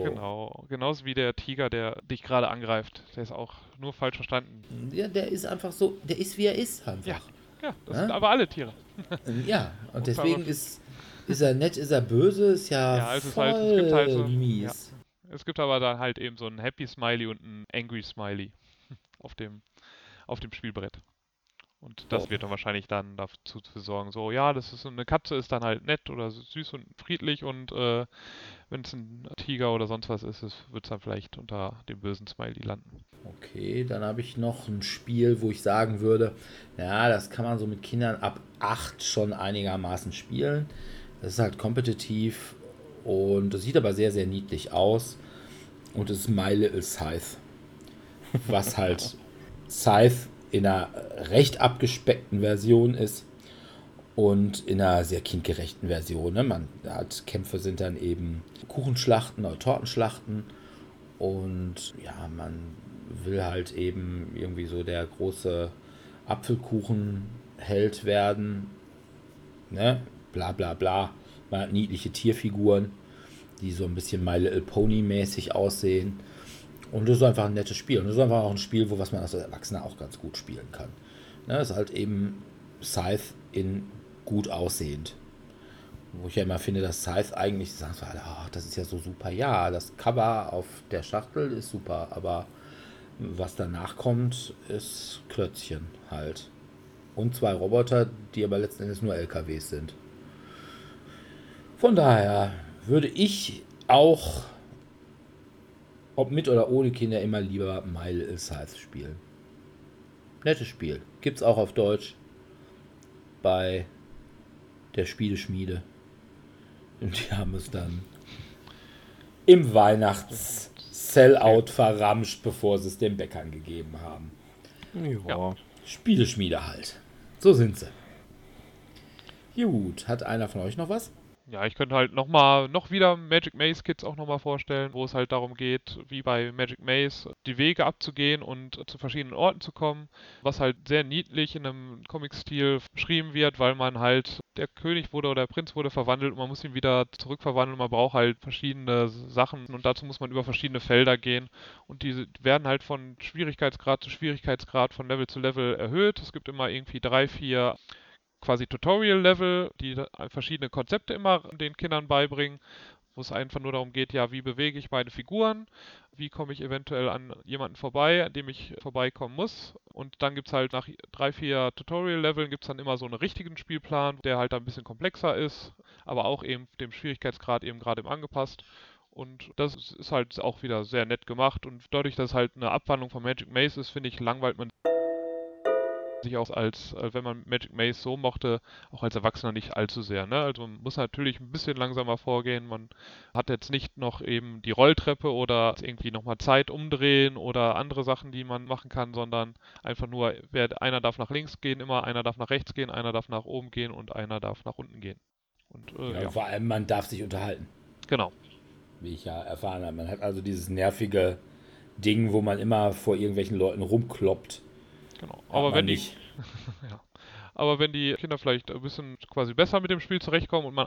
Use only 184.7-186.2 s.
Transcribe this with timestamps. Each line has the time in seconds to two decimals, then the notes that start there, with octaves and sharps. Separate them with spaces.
184.85 E4 B4 E5
185.65 F4 A4 C5 E5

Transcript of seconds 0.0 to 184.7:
Genau, genauso wie der Tiger, der dich gerade angreift. Der ist auch nur falsch verstanden. Ja, der ist einfach so, der ist wie er ist einfach. Ja, ja, das Ja? sind aber alle Tiere. Ja, und deswegen ist, ist er nett, ist er böse, ist ja, Ja, es ist voll halt- es gibt halt so- mies. Es gibt aber dann halt eben so ein Happy Smiley und ein Angry Smiley auf dem, auf dem Spielbrett. Und das Oh. wird dann wahrscheinlich dann dazu zu sorgen, so, ja, das ist so eine Katze ist dann halt nett oder süß und friedlich und äh, wenn es ein Tiger oder sonst was ist, wird es dann vielleicht unter dem bösen Smiley landen. Okay, dann habe ich noch ein Spiel, wo ich sagen würde, ja, das kann man so mit Kindern ab 8 schon einigermaßen spielen. Das ist halt kompetitiv und das sieht aber sehr, sehr niedlich aus. Und es ist My Little Scythe. Was halt Scythe in einer recht abgespeckten Version ist und in einer sehr kindgerechten Version. Ne? Man hat Kämpfe sind dann eben Kuchenschlachten oder Tortenschlachten und ja, man will halt eben irgendwie so der große Apfelkuchenheld werden. Ne? Bla bla bla. Man hat niedliche Tierfiguren, die so ein bisschen My Little Pony mäßig aussehen. Und das ist einfach ein nettes Spiel. Und das ist einfach auch ein Spiel, wo was man als Erwachsener auch ganz gut spielen kann. Ne? Das ist halt eben Scythe in gut aussehend. Wo ich ja immer finde, dass Scythe eigentlich sagen so ach, das ist ja so super. Ja, das Cover auf der Schachtel ist super, aber was danach kommt, ist Klötzchen halt. Und zwei Roboter, die aber letzten Endes nur LKWs sind. Von daher würde ich auch, ob mit oder ohne Kinder, immer lieber My Little Scythe spielen. Nettes Spiel. Gibt's auch auf Deutsch bei der Spieleschmiede. Und die haben es dann im Weihnachts-Sellout verramscht, bevor sie es den Bäckern gegeben haben. Ja. Spieleschmiede halt. So sind sie. Gut, hat einer von euch noch was? Ja, ich könnte halt nochmal, noch wieder Magic Maze Kids auch nochmal vorstellen, wo es halt darum geht, wie bei Magic Maze, die Wege abzugehen und zu verschiedenen Orten zu kommen, was halt sehr niedlich in einem Comic-Stil beschrieben wird, weil man halt, der König wurde oder der Prinz wurde verwandelt und man muss ihn wieder zurückverwandeln, man braucht halt verschiedene Sachen und dazu muss man über verschiedene Felder gehen und diese werden halt von Schwierigkeitsgrad zu Schwierigkeitsgrad, von Level zu Level erhöht. Es gibt immer irgendwie drei, vier quasi Tutorial-Level, die verschiedene Konzepte immer den Kindern beibringen, wo es einfach nur darum geht, ja, wie bewege ich meine Figuren, wie komme ich eventuell an jemanden vorbei, an dem ich vorbeikommen muss. Und dann gibt es halt nach drei, vier Tutorial-Leveln gibt es dann immer so einen richtigen Spielplan, der halt ein bisschen komplexer ist, aber auch eben dem Schwierigkeitsgrad eben gerade eben angepasst. Und das ist halt auch wieder sehr nett gemacht. Und dadurch, dass es halt eine Abwandlung von Magic Maze ist, finde ich, langweilt man